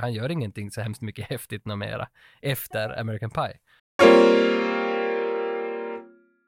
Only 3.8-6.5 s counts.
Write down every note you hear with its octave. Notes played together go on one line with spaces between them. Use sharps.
G3 A#3 C4 F4 C#5